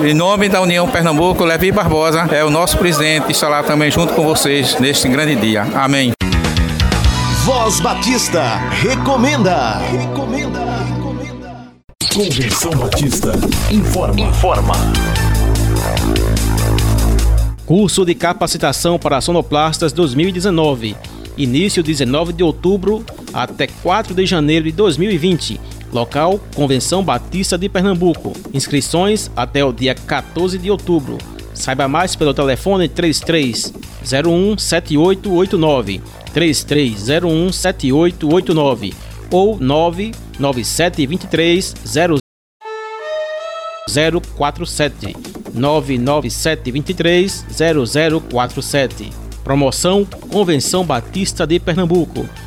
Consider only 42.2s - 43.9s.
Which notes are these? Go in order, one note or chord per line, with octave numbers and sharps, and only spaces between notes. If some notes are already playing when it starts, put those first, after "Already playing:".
A4
D#5
E5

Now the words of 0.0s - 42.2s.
Em nome da União Pernambuco, Levi Barbosa é o nosso presidente estar lá também junto com vocês neste grande dia. Amém. Voz Batista recomenda. Recomenda. recomenda. Convenção Batista informa. Informa. Curso de capacitação para sonoplastas 2019. Início 19 de outubro até 4 de janeiro de 2020. Local: Convenção Batista de Pernambuco. Inscrições até o dia 14 de outubro. Saiba mais pelo telefone 3301 7889, 3301 7889 ou 99723